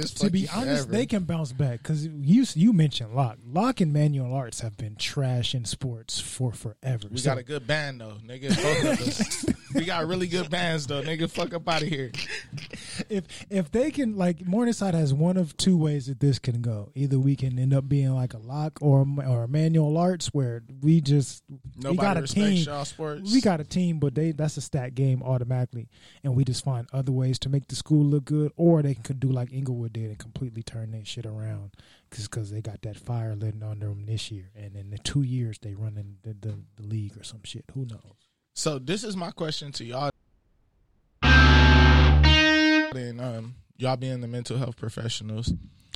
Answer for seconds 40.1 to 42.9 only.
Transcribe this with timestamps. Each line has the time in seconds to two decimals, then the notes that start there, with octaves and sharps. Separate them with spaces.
41.24 D2 B2 C4
42.25 D#4